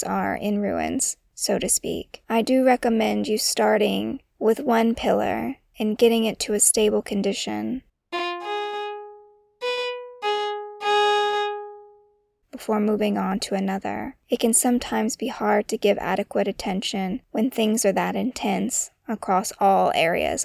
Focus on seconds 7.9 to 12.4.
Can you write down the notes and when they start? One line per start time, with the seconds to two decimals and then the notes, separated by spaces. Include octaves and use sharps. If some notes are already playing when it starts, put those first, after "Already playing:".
8.13 F4
8.42 G#4
9.63 B4
10.23 G#4
10.83 G#4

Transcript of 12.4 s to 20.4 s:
before moving on to another. It can sometimes be hard to give adequate attention when things are that intense across all areas